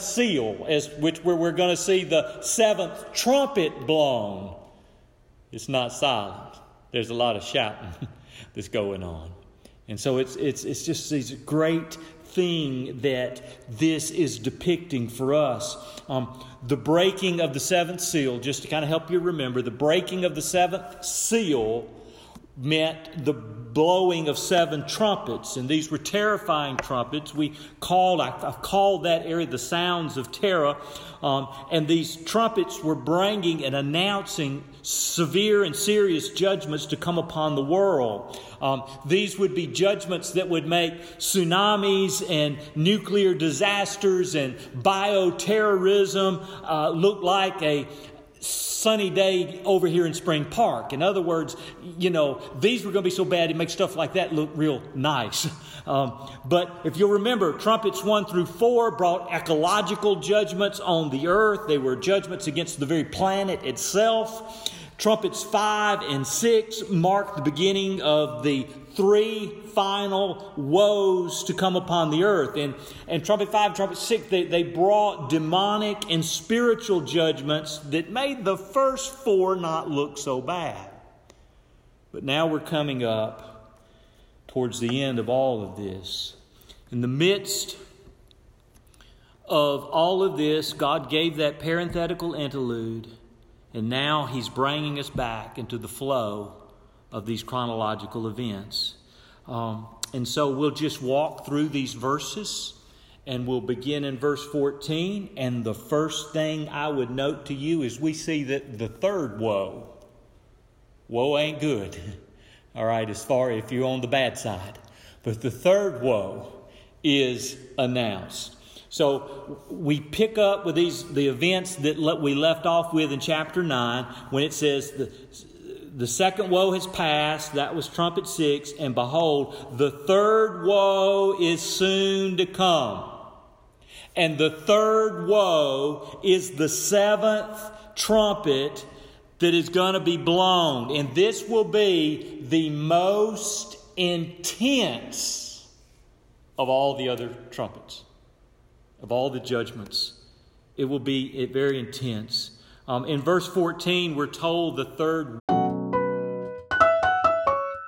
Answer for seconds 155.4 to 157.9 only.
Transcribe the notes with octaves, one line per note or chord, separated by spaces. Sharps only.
B2 F#3 A3 C#4 F#4 F#5
B4 B5
F#6
E5 E6
F#5 F#6
E5 E6
C#5 C#6